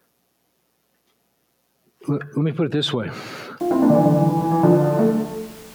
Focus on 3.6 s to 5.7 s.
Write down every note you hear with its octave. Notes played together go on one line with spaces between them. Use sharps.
F4
C4 E4
A#3 D4
D3
E3
D3
E3
E3
E3
E3
D3 F3
A3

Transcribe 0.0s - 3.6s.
Let, let me put it this way.